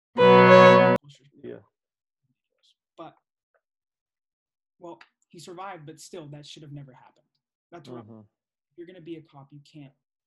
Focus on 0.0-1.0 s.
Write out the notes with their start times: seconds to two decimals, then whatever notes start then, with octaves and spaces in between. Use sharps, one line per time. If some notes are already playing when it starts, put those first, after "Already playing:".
0.18 B2 F#3 B3 B4
0.48 C#5